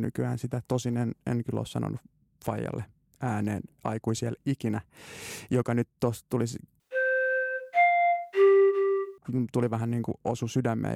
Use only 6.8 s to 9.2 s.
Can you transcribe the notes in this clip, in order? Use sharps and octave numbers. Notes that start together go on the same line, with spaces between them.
C5
F5
G4
G4